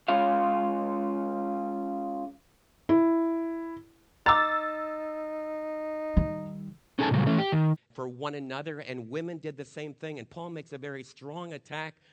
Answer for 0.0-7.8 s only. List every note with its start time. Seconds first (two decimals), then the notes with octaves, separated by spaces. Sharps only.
0.08 G#3 C#4 F4 C#5 F5
2.89 E4
4.26 D#4 A#5 D6 E6 A6
6.17 D#3 G3
6.99 C#4 D#4 G#4 A4 G#5 A5
7.11 A#2 C#3 F#3 G3
7.26 E3 A3 C#4
7.38 G4
7.52 D#3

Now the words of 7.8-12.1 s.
for one another, and women did the same thing. And Paul makes a very strong attack